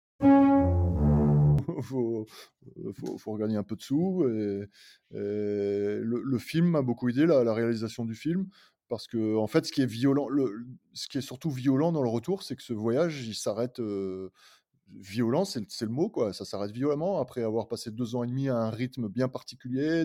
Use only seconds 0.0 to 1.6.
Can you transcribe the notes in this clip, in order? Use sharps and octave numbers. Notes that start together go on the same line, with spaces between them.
C#4
F2
D2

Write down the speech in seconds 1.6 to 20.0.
faut, faut, regagner un peu de sous le, film m'a beaucoup aidé la, la réalisation du film parce que en fait ce qui est violent le, ce qui est surtout violent dans le retour c'est que ce voyage il s'arrête euh, violent c'est le mot quoi. Ça s'arrête violemment après avoir passé deux ans et demi à un rythme bien particulier